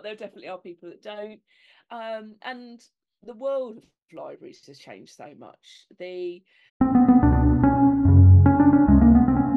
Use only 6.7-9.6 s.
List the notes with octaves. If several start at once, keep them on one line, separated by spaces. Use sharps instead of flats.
C4
B3
B3
C#2 B2 D4
D4
C#4
F#2 C#3
C#4
D4
C#4
C#2 C3 G#3
A#3
B3
C4
C#4